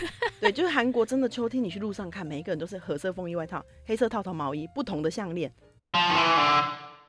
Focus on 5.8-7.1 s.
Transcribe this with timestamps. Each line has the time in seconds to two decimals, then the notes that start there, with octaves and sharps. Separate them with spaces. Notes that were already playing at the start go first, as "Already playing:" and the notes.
5.94 F3
6.10 D#3
6.16 E3
6.37 D3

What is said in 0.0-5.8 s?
对，就是韩国真的秋天，你去路上看，每一个人都是褐色风衣外套、黑色套头毛衣，不同的项链、